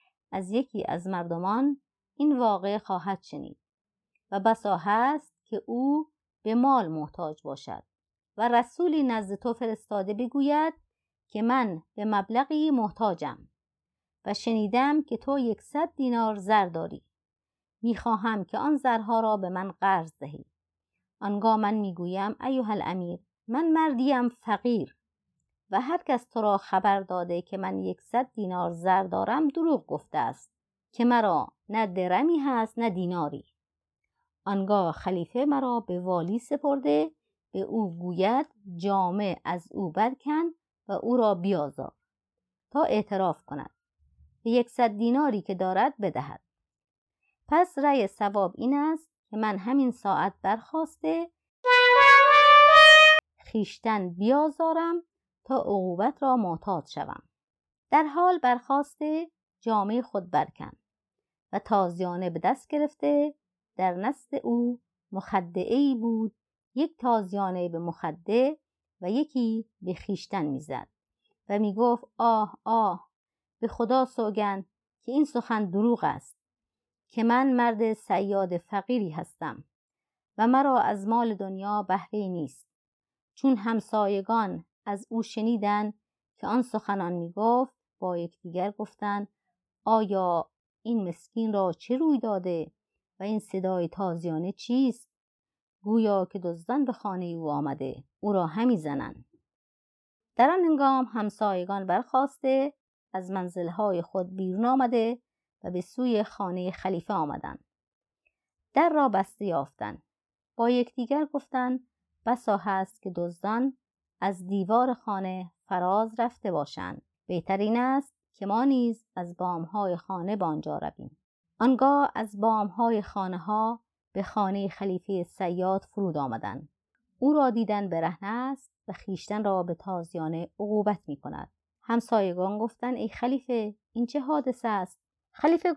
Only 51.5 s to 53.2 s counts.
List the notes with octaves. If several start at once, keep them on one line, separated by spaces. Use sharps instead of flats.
B4
C#5
D5
D#5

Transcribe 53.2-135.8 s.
خیشتن بیازارم تا عقوبت را معتاد شوم. در حال برخواسته جامعه خود برکن و تازیانه به دست گرفته در نست او ای بود. یک تازیانه به مخده و یکی به خیشتن می‌زد و می‌گفت آه آه به خدا سوگند که این سخن دروغ است که من مرد سیاد فقیری هستم و مرا از مال دنیا بهره نیست چون همسایگان از او شنیدن که آن سخنان می‌گفت با یکدیگر گفتند آیا این مسکین را چه روی داده و این صدای تازیانه چیست؟ گویا که دزدان به خانه او آمده او را همی زنند. در آن هنگام همسایگان برخواسته از منزلهای خود بیرون آمده و به سوی خانه خلیفه آمدند. در را بسته یافتند با یکدیگر گفتند بسا هست که دزدان از دیوار خانه فراز رفته باشند. بهترین است که ما نیز از بامهای خانه به آنجا رویم. آنگاه از بامهای خانه ها به خانه خلیفه سیاد فرود آمدند. او را دیدن برهنه است و خیشتن را به تازیانه عقوبت می کند همسایگان گفتند ای خلیفه این چه حادثه است؟ خلیفه